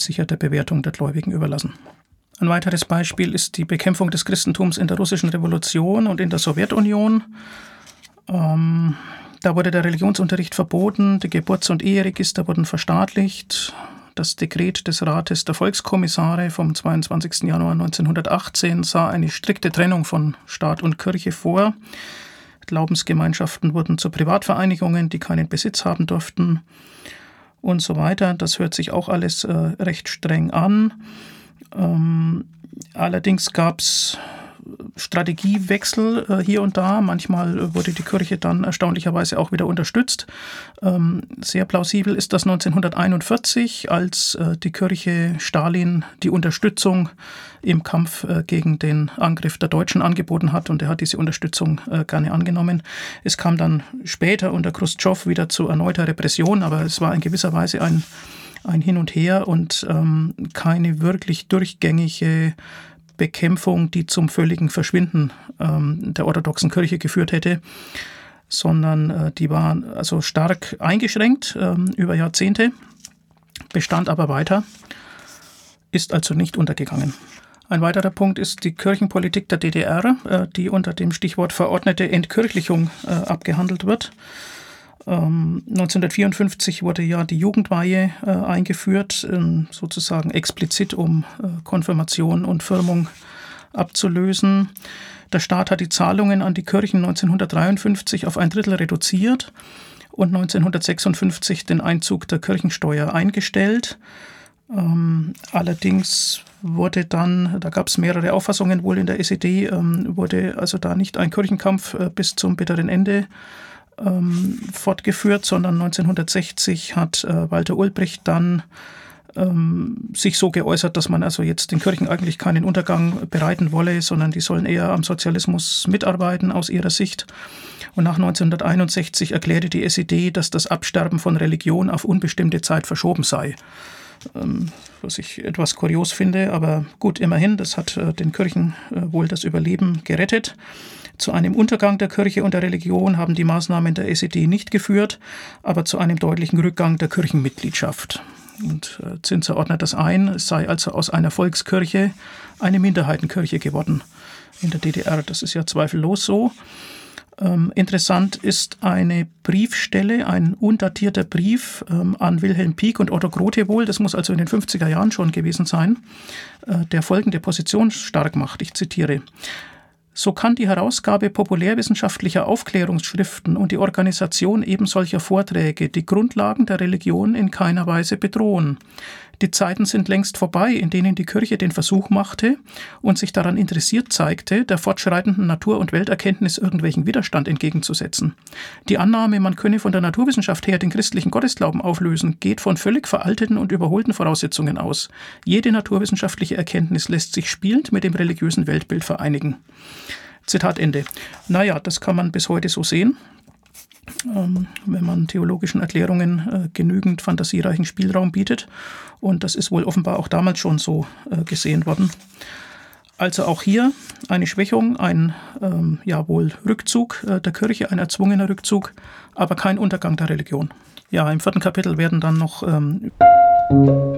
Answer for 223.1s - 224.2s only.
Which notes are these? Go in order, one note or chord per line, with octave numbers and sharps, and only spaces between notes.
F5
C#3
C#5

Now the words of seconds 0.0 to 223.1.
sicher der Bewertung der Gläubigen überlassen. Ein weiteres Beispiel ist die Bekämpfung des Christentums in der russischen Revolution und in der Sowjetunion. Ähm, da wurde der Religionsunterricht verboten, die Geburts- und Eheregister wurden verstaatlicht. Das Dekret des Rates der Volkskommissare vom 22. Januar 1918 sah eine strikte Trennung von Staat und Kirche vor. Glaubensgemeinschaften wurden zu Privatvereinigungen, die keinen Besitz haben durften und so weiter. Das hört sich auch alles äh, recht streng an. Ähm, allerdings gab es Strategiewechsel äh, hier und da. Manchmal wurde die Kirche dann erstaunlicherweise auch wieder unterstützt. Ähm, sehr plausibel ist das 1941, als äh, die Kirche Stalin die Unterstützung im Kampf äh, gegen den Angriff der Deutschen angeboten hat und er hat diese Unterstützung gerne angenommen. Es kam dann später unter Khrushchev wieder zu erneuter Repression, aber es war in gewisser Weise ein ein Hin und Her und ähm, keine wirklich durchgängige Bekämpfung, die zum völligen Verschwinden ähm, der orthodoxen Kirche geführt hätte, sondern äh, die war also stark eingeschränkt ähm, über Jahrzehnte, bestand aber weiter, ist also nicht untergegangen. Ein weiterer Punkt ist die Kirchenpolitik der DDR, äh, die unter dem Stichwort verordnete Entkirchlichung äh, abgehandelt wird. 1954 ähm, wurde ja die Jugendweihe äh, eingeführt, ähm, sozusagen explizit um äh, Konfirmation und Firmung abzulösen. Der Staat hat die Zahlungen an die Kirchen 1953 auf ein Drittel reduziert und 1956 den Einzug der Kirchensteuer eingestellt. Ähm, allerdings wurde dann, da gab es mehrere Auffassungen wohl in der SED, wurde also da nicht ein Kirchenkampf äh, bis zum bitteren Ende ähm, fortgeführt, sondern 1960 hat äh, Walter Ulbricht dann ähm, sich so geäußert, dass man also jetzt den Kirchen eigentlich keinen Untergang bereiten wolle, sondern die sollen eher am Sozialismus mitarbeiten aus ihrer Sicht. Und nach 1961 erklärte die SED, dass das Absterben von Religion auf unbestimmte Zeit verschoben sei. Ähm, was ich etwas kurios finde, aber gut, immerhin, das hat äh, den Kirchen äh, wohl das Überleben gerettet. Zu einem Untergang der Kirche und der Religion haben die Maßnahmen der SED nicht geführt, aber zu einem deutlichen Rückgang der Kirchenmitgliedschaft. Und äh, Zinser ordnet das ein, es sei also aus einer Volkskirche eine Minderheitenkirche geworden in der DDR. Das ist ja zweifellos so. Ähm, interessant ist eine Briefstelle, ein undatierter Brief ähm, an Wilhelm Pieck und Otto Grote wohl, das muss also in den 50er Jahren schon gewesen sein, äh, der folgende Position stark macht. Ich zitiere. So kann die Herausgabe populärwissenschaftlicher Aufklärungsschriften und die Organisation ebensolcher Vorträge die Grundlagen der Religion in keiner Weise bedrohen. Die Zeiten sind längst vorbei, in denen die Kirche den Versuch machte und sich daran interessiert zeigte, der fortschreitenden Natur- und Welterkenntnis irgendwelchen Widerstand entgegenzusetzen. Die Annahme, man könne von der Naturwissenschaft her den christlichen Gottesglauben auflösen, geht von völlig veralteten und überholten Voraussetzungen aus. Jede naturwissenschaftliche Erkenntnis lässt sich spielend mit dem religiösen Weltbild vereinigen. Zitat Ende. Naja, das kann man bis heute so sehen. Ähm, wenn man theologischen Erklärungen äh, genügend fantasiereichen Spielraum bietet. Und das ist wohl offenbar auch damals schon so äh, gesehen worden. Also auch hier eine Schwächung, ein ähm, ja wohl Rückzug äh, der Kirche, ein erzwungener Rückzug, aber kein Untergang der Religion. Ja, im vierten Kapitel werden dann noch ähm,